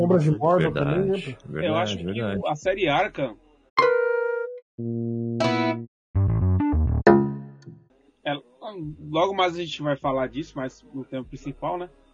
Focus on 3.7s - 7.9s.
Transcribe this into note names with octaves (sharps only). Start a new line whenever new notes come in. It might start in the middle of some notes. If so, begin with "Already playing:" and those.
A#4 B4 C6
A#2
B3 E4
G2
A1
F#2
D4
D#2
D1
C#2